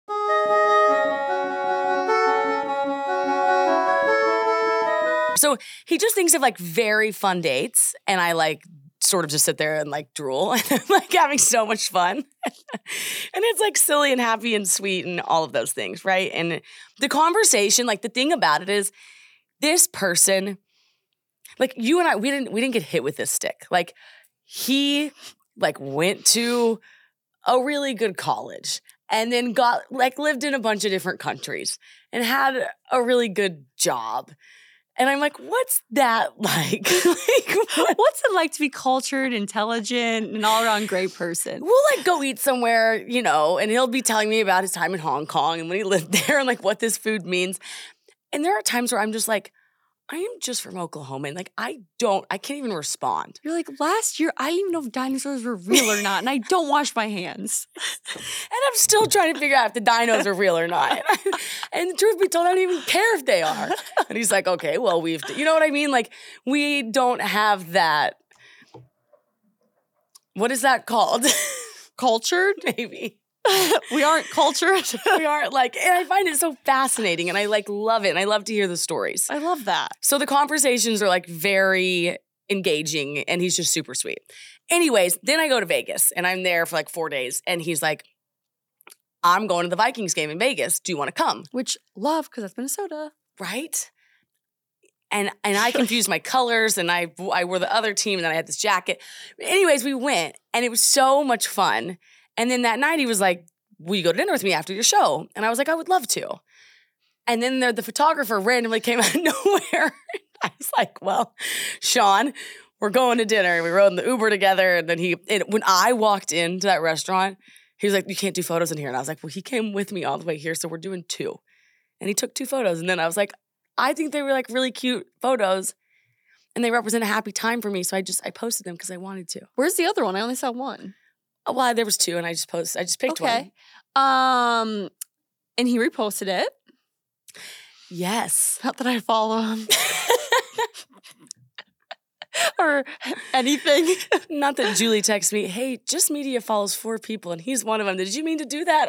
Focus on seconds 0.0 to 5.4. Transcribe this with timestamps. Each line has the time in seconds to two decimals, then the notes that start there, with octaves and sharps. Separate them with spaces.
0.09 G#4
0.29 D#5
0.49 G#4
0.68 D#5
0.89 C#4
1.08 C#4
1.28 F#4
1.47 C#4
1.67 F#4
1.88 F#4
2.08 A4
2.27 C#4
2.48 C#4
2.67 C#4
2.87 C#4
3.08 F#4
3.27 C#4
3.47 F#4
3.66 E4
3.86 C#5
4.07 A4
4.26 E4
4.46 A4
4.66 E4
4.86 D#5
5.05 B4